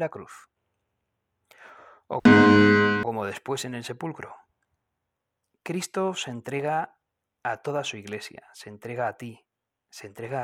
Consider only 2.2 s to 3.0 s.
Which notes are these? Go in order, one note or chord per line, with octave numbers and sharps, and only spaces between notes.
G#2